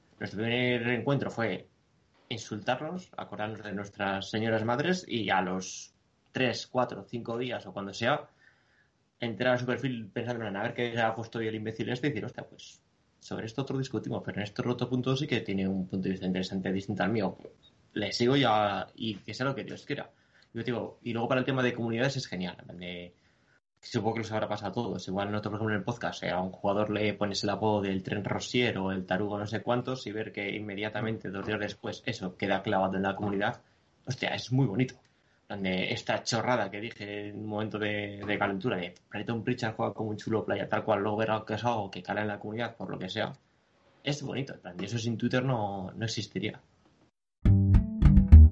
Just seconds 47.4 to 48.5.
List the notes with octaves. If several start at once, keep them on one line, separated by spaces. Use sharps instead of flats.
G2
A3
G2 D3
E3
D#2